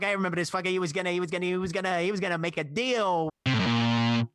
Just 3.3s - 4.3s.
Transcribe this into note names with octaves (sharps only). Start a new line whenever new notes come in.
C3
A2
F#2
A#2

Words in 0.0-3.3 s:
I remember this fucker. He was gonna, he was gonna, he was gonna, he was gonna make a deal